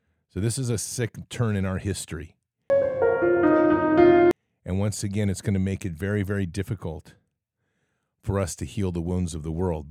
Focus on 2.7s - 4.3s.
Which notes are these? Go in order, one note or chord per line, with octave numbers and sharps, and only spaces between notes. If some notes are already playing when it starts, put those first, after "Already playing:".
Already playing: C#5
C5
A#4
F4
D#4
D#4
F4